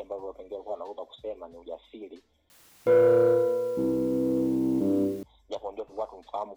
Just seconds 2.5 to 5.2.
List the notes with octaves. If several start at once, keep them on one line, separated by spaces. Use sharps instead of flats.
A#2 B4
C2
G2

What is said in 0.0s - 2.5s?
ambavyo pengine alikuwa anaogopa kusema ni ujasiri.